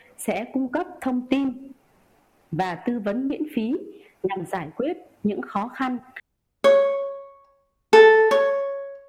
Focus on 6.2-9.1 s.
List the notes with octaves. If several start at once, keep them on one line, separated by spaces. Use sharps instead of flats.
C#5
A4
C#5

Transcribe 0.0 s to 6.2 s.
sẽ cung cấp thông tin và tư vấn miễn phí nhằm giải quyết những khó khăn